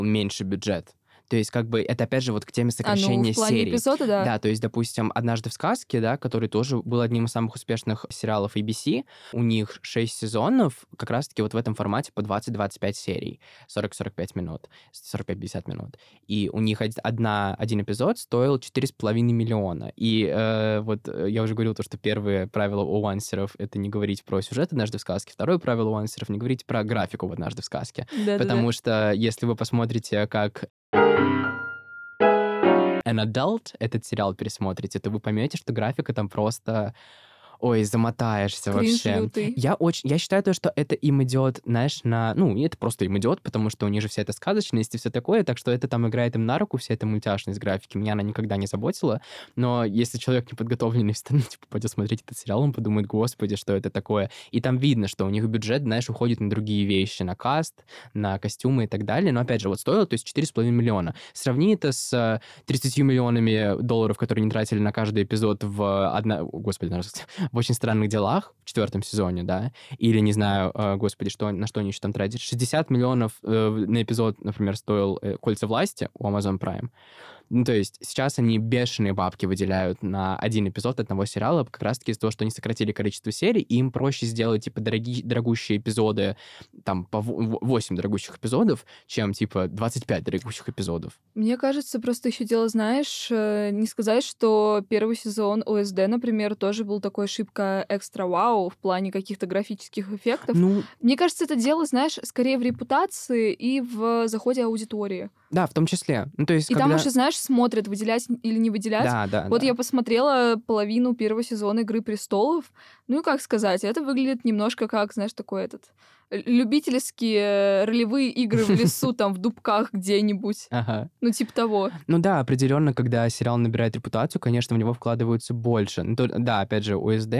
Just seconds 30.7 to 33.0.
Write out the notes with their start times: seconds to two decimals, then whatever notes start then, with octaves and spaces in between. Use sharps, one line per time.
30.93 D3 G#3 G4 G#4 A#4
31.16 G2 C3
31.44 F6
32.20 G#3 B4 E5 G#5
32.63 F#3 G3 C#4 D#4 F4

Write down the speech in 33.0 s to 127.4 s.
An Adult этот сериал пересмотрите, то вы поймете, что графика там просто... Ой, замотаешься Кринж вообще. лютый. Я очень, я считаю то, что это им идет, знаешь, на, ну, это просто им идет, потому что у них же вся эта сказочность и все такое, так что это там играет им на руку, вся эта мультяшность графики. Меня она никогда не заботила, но если человек неподготовленный встанет, типа, пойдет смотреть этот сериал, он подумает, господи, что это такое. И там видно, что у них бюджет, знаешь, уходит на другие вещи, на каст, на костюмы и так далее. Но опять же, вот стоило, то есть 4,5 миллиона. Сравни это с э, 30 миллионами долларов, которые они тратили на каждый эпизод в одна... Господи, в очень странных делах в четвертом сезоне, да, или, не знаю, э, господи, что, на что они еще там тратят. 60 миллионов э, на эпизод, например, стоил э, «Кольца власти» у Amazon Prime. Ну, то есть сейчас они бешеные бабки выделяют на один эпизод одного сериала, как раз-таки из-за того, что они сократили количество серий, и им проще сделать, типа, дорогие, дорогущие эпизоды, там, по 8 дорогущих эпизодов, чем, типа, 25 дорогущих эпизодов. Мне кажется, просто еще дело, знаешь, э, не сказать, что первый сезон ОСД, например, тоже был такой шибко экстра-вау в плане каких-то графических эффектов. Ну, Мне кажется, это дело, знаешь, скорее в репутации и в заходе аудитории. Да, в том числе. Ну, то есть, И когда... там уже, знаешь, смотрят, выделять или не выделять. Да, да, Вот да. я посмотрела половину первого сезона «Игры престолов». Ну и как сказать, это выглядит немножко как, знаешь, такой этот любительские ролевые игры в лесу, там, в дубках где-нибудь. Ага. Ну, типа того. Ну да, определенно, когда сериал набирает репутацию, конечно, в него вкладываются больше. Ну, да, опять же, УСД,